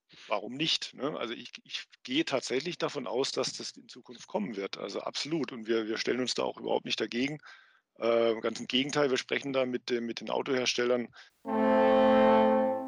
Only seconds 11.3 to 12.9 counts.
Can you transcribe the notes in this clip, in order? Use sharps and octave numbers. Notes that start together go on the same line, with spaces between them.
A2 A3 C4